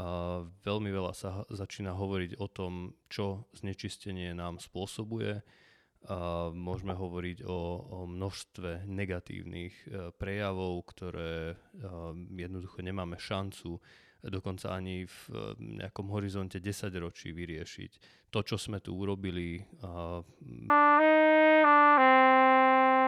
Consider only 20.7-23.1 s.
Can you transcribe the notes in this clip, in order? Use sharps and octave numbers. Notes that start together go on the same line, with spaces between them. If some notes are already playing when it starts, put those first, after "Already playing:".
Already playing: D4
D#4
D4
C4